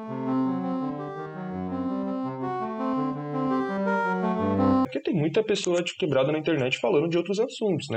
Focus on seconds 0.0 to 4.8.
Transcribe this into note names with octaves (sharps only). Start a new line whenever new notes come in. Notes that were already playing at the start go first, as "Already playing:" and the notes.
Already playing: A3
C3
C4
F#3
C4
D3
G4
D#3
F#3
F#2
C4
G3
C4
C3
F#4
A3
C4
D3
D3
C4
G4
G3
A#4
F#3
A3
G2
C4